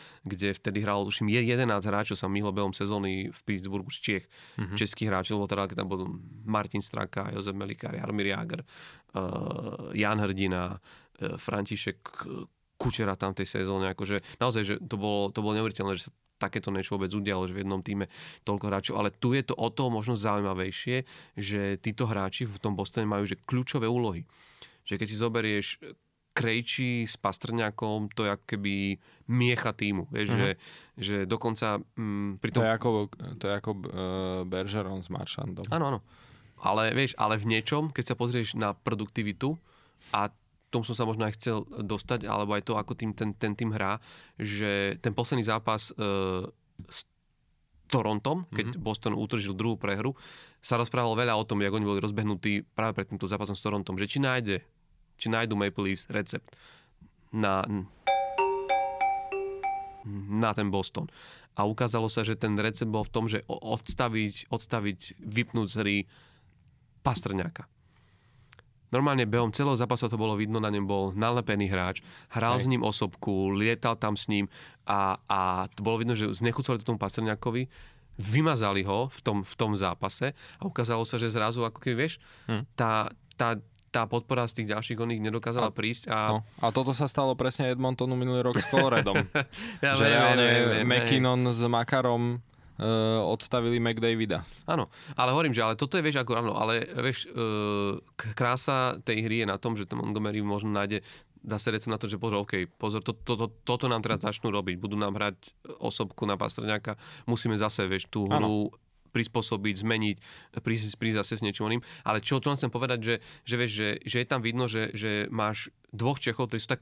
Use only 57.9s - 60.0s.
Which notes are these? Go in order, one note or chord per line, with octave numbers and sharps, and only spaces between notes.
C#5 G5
G4 A#5
C#5 G5
G5
G4
G5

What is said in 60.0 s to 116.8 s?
na ten Boston. A ukázalo sa, že ten recept bol v tom, že odstaviť, odstaviť vypnúť z hry Pastrňáka. Normálne behom celého zápasu to bolo vidno, na ňom bol nalepený hráč, hral Hej. s ním osobku, lietal tam s ním a, a to bolo vidno, že znechucovali to tomu Pastrňákovi, vymazali ho v tom, v tom zápase a ukázalo sa, že zrazu, ako keď vieš, hm. tá, tá, tá podpora z tých ďalších oných nedokázala a, prísť. A... No, a toto sa stalo presne Edmontonu minulý rok s Coloredom. ja že reálne McKinnon s Makarom uh, odstavili McDavida. Áno, ale hovorím, že ale toto je, vieš, ako áno, ale vieš, uh, krása tej hry je na tom, že ten Montgomery možno nájde dá sa recept na to, že pozor, OK, pozor, to, to, to, toto nám teraz začnú robiť, budú nám hrať osobku na Pastrňáka, musíme zase, vieš, tú hru ano prispôsobiť, zmeniť, prísť, prísť zase s niečím oným. Ale čo tu chcem povedať, že, že, vieš, že, že je tam vidno, že, že máš dvoch Čechov, ktorí sú tak